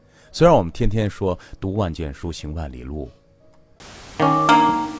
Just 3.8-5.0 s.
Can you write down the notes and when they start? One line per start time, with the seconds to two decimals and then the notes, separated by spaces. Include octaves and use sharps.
4.20 D#3 C#4 F5 D6
4.49 A#3 D4 D#4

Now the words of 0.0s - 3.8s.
虽然我们天天说“读万卷书，行万里路”，